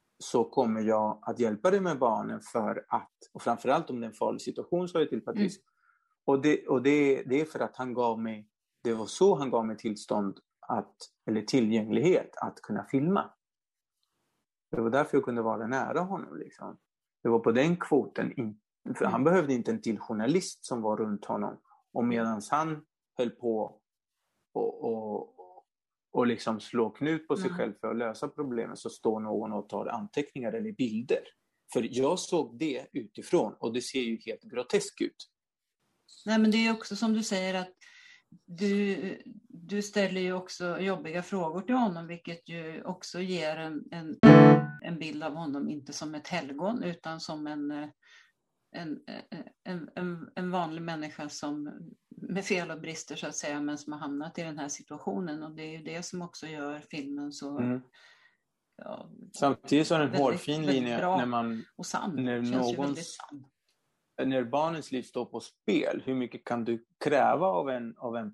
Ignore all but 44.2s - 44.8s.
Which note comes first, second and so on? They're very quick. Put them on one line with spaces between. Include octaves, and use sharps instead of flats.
A3 D3 E3